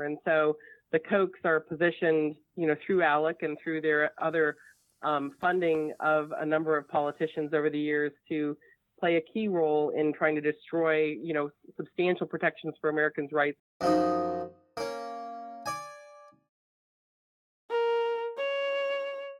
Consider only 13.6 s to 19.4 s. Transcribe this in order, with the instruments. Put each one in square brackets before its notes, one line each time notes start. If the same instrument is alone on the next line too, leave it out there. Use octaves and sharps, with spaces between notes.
[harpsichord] F#2 F3 D#4
A#3 C#4
D5 G#5
[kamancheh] A#4
C#5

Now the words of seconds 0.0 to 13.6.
And so the Kochs are positioned, you know, through Alec and through their other um, funding of a number of politicians over the years to play a key role in trying to destroy, you know, substantial protections for Americans' rights,